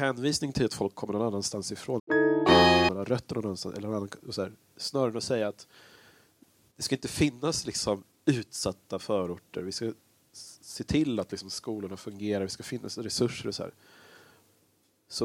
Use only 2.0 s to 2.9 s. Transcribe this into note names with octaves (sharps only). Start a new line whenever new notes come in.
D3 D#4 E4 A4 G#6
F2 F3 F#4 D#5 G#5 C#6